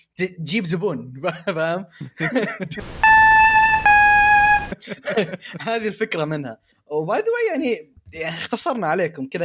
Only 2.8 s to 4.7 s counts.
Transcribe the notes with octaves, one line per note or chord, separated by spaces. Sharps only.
A5
G#5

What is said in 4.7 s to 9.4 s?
هذه الفكرة منها. و by the way يعني يعني اختصرنا عليكم كذا.